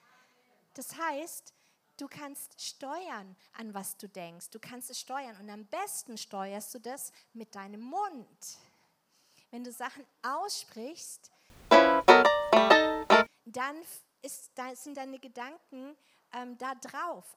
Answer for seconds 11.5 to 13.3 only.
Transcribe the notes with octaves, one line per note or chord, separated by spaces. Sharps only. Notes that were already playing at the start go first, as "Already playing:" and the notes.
F3 C#4 E4 B4
F#3 B3 A4 A#4 D#5
D5 A#5
G3 A3
D#4 A4 D#5 A5
G#3 A3 A4 A#4